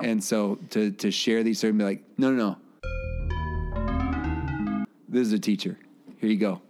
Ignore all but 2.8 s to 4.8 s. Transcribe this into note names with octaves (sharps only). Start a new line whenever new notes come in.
E1 C5
E1
D#2
F#4
D#2
E1
E1 A3
D#2 C4
C#4
D#2
D#4
D#2 E4
C#3
D#4
G#3
C4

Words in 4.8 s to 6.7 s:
this is a teacher. Here you go.